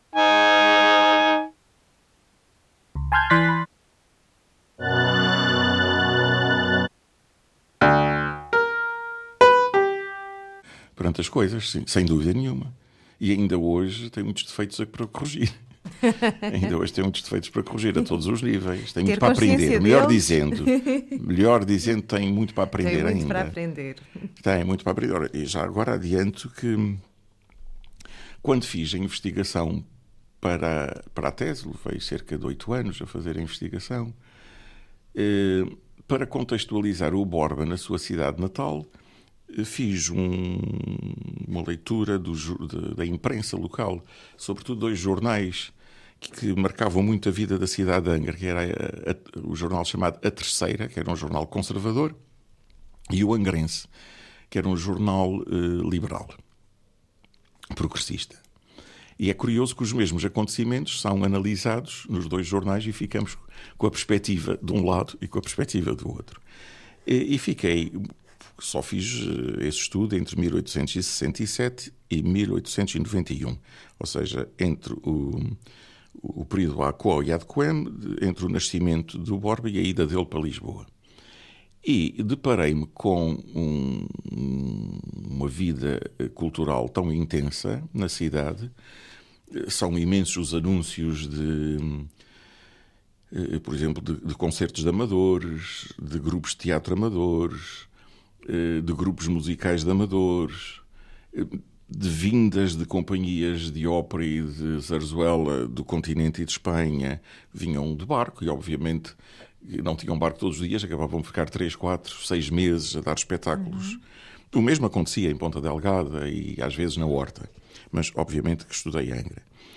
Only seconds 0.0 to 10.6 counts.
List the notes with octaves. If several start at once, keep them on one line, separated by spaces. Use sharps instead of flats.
D#4 G#5
C#2
G#5 A5 C6 F6 G6 G#6
E3 D5 C6 F#6 A6 B6
B5
F#2 B2 F#6 A6
D2
A#4
B4
G4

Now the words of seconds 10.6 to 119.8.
perante as coisas, sim, sem dúvida nenhuma. E ainda hoje tenho muitos defeitos a corrigir. Ainda hoje tem muitos defeitos para corrigir a todos os níveis. Tem muito para aprender. Melhor dizendo, melhor dizendo, tem muito para aprender tem muito ainda. para aprender. Tem muito para aprender. E já agora adianto que quando fiz a investigação para, para a tese, levei cerca de oito anos a fazer a investigação, eh, para contextualizar o Borba na sua cidade natal, fiz um, uma leitura do, da imprensa local, sobretudo dois jornais que marcavam muito a vida da cidade de Angra, que era a, a, o jornal chamado A Terceira, que era um jornal conservador, e o Angrense, que era um jornal uh, liberal, progressista. E é curioso que os mesmos acontecimentos são analisados nos dois jornais e ficamos com a perspectiva de um lado e com a perspectiva do outro. E, e fiquei, só fiz eh, esse estudo entre 1867 e 1891, ou seja, entre o, o período à Coa e Adcoem, entre o nascimento do Borba e a ida dele para Lisboa. E deparei-me com um, uma vida cultural tão intensa na cidade são imensos os anúncios de, eh, por exemplo, de, de, concertos de amadores, de grupos de teatro amadores, eh, de grupos musicais de amadores, eh, de vindas de companhias de ópera e de zarzuela do continente e de Espanha. Vinham de barco e, obviamente, não tinham barco todos os dias, acabavam de ficar três, quatro, seis meses a dar espetáculos. Uhum. O mesmo acontecia em Ponta Delgada e às vezes na Horta mas obviamente que estudei Angra.